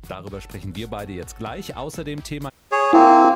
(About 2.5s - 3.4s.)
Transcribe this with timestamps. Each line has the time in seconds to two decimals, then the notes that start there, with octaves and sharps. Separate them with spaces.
2.72 G#4 C#5
2.93 A#3 C4 E4